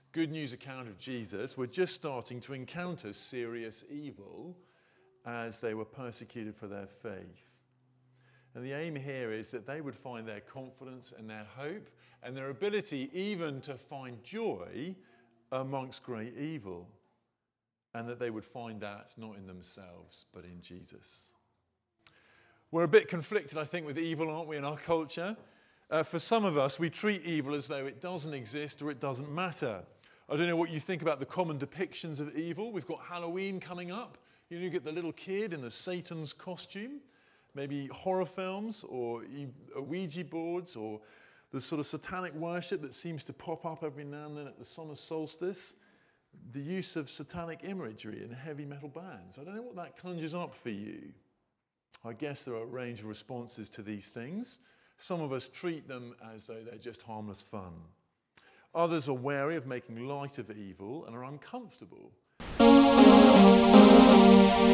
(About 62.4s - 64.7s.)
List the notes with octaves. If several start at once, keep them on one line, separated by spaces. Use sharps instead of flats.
A#3 C#4
G#3 C4
G3 A#3
G#3 C4
G3 A#3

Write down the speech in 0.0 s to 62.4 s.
good news account of Jesus, were just starting to encounter serious evil as they were persecuted for their faith. And the aim here is that they would find their confidence and their hope and their ability even to find joy amongst great evil. And that they would find that not in themselves, but in Jesus. We're a bit conflicted, I think, with evil, aren't we, in our culture? Uh, for some of us, we treat evil as though it doesn't exist or it doesn't matter. I don't know what you think about the common depictions of evil. We've got Halloween coming up. You, know, you get the little kid in the Satan's costume, maybe horror films or uh, Ouija boards or the sort of satanic worship that seems to pop up every now and then at the summer solstice, the use of satanic imagery in heavy metal bands. I don't know what that conjures up for you. I guess there are a range of responses to these things. Some of us treat them as though they're just harmless fun. Others are wary of making light of evil and are uncomfortable.